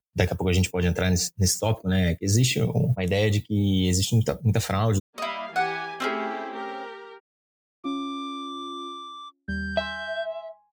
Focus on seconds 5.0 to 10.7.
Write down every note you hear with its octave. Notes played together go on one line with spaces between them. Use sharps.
G3 A#3 E4 D#5 F5
E3 G4 F#5 G#5
A3 C4 C#4 E4 G4 G#4
G4 A#4
C#4 F4 D6
D#2 G3 G6
E5 G#5 C6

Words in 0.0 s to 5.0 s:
Daqui a pouco a gente pode entrar nesse, nesse tópico, né? Existe uma ideia de que existe muita, muita, fraude